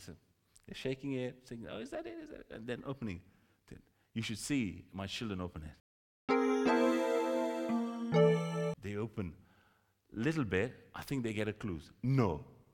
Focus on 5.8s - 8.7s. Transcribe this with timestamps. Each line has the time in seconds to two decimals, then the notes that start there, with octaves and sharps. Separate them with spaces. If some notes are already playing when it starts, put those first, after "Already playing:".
6.29 C4 G#4 A#4
6.66 B3 E4 A#4 C5 E5 A5
7.69 A#3
8.12 E3 A4 D5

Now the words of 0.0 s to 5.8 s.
They said, they're shaking it, saying, "Oh, is that it? Is that it? And then opening. You should see my children open it.